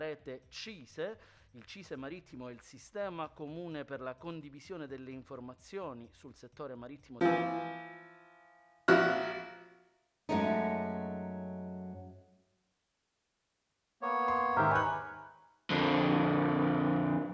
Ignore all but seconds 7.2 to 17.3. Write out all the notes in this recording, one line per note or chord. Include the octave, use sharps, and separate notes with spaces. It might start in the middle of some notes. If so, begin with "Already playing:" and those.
E3 F3
A#1 F3 F#4 E5 F6 F#6
F#2 F#3 G#3 A3 C#4 D#4
A#3 B3 C#5
C6
G#2 D#3 G4 C5 E5 A#5 F6
B4 C#5 G#5 F#6
F2 D3